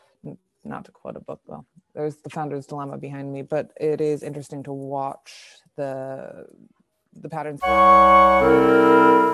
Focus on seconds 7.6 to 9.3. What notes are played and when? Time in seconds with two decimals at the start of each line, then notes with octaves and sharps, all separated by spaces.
7.63 C2 C#5 F#5 C#6
8.41 C3 G3 C4 E4 A4 A#4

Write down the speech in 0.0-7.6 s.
not to quote a book well there's the founder's dilemma behind me but it is interesting to watch the the patterns